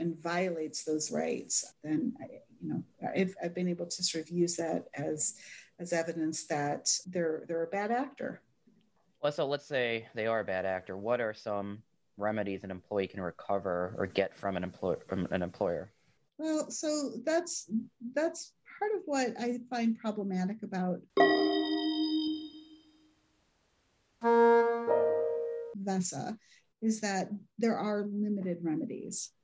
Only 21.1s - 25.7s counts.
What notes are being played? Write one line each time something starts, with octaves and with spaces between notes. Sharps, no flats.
D#4 G4 F5
A#3
A#4 C5 D5 D#5 A#5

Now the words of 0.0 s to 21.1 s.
and violates those rights, then you know I've, I've been able to sort of use that as as evidence that they're they're a bad actor. Well, so let's say they are a bad actor. What are some remedies an employee can recover or get from an employer from an employer? Well, so that's that's part of what I find problematic about